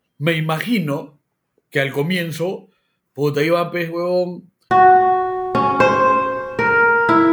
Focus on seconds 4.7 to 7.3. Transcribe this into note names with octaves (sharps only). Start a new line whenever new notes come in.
F#4
C#4
C5
A#4
E4